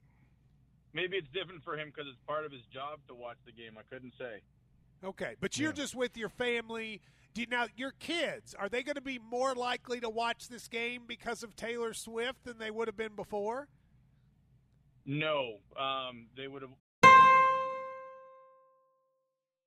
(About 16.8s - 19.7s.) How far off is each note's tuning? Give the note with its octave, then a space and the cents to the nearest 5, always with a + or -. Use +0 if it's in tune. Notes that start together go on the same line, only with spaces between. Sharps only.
C5 +10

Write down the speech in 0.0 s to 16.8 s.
Maybe it's different for him because it's part of his job to watch the game. I couldn't say. Okay, but you're just with your family. Do you, now, your kids are they going to be more likely to watch this game because of Taylor Swift than they would have been before? No, um, they would have.